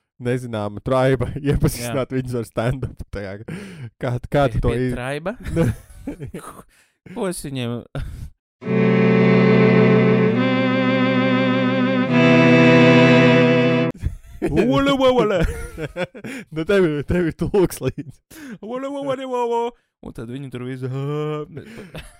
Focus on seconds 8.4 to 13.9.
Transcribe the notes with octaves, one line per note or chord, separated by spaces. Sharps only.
C3 F#3 A3
B2 G3 C4
C3 E3 B3 E4 B4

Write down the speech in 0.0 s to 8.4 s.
nezināma traiba, iepazīstināt viņus ar stand-up. tajā. Kā, to izdarīji? Traiba? Ko es viņiem.